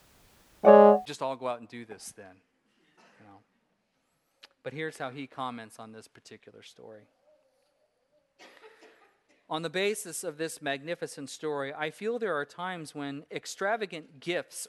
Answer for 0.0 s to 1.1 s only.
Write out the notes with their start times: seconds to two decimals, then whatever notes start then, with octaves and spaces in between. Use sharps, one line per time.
0.65 G#3 C#5 D5 F#5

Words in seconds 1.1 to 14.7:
just all go out and do this then. You know. But here's how he comments on this particular story. On the basis of this magnificent story, I feel there are times when extravagant gifts